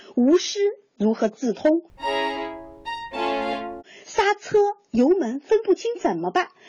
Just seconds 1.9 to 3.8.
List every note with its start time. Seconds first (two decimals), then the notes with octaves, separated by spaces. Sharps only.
2.01 C#4 E4 G#4 A#5
2.85 A#5
3.13 A3 C#4 F4 A5
3.41 F5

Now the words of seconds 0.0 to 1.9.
无师。如何自通？